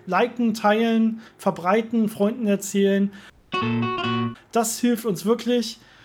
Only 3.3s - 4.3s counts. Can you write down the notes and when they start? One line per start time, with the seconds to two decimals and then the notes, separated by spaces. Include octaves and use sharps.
3.54 F#4
3.62 A#2 A4
3.82 F#4
3.98 F4
4.04 A#2 F#4